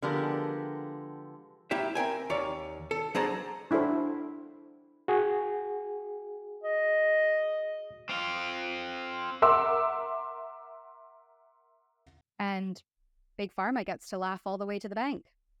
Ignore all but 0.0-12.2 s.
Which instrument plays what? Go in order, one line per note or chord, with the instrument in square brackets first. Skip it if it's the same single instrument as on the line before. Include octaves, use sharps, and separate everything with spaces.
[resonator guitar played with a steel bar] D3 F3 G#3 B3 G4 A#4
[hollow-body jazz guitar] A#3 E4 G4 E5
C4 A#4 G5 G#5
D#2 C#5 D5 F5
A4
F#3 D4 G#4 C5 A5 A#5
[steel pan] D4 E4 F#4 A4 C5
[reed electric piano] F#4 G#4
[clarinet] D#5
[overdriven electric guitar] C4 F4
[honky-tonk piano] A#4 E5 F#5 C6 D6 E6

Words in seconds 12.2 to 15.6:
and big pharma gets to laugh all the way to the bank.